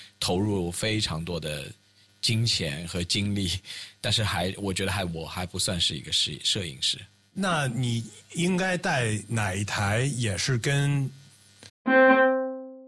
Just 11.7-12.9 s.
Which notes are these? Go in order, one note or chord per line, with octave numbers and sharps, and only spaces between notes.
C4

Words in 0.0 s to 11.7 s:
投入非常多的金钱和精力，但是还我觉得还我还不算是一个摄摄影师。那你应该带哪一台也是跟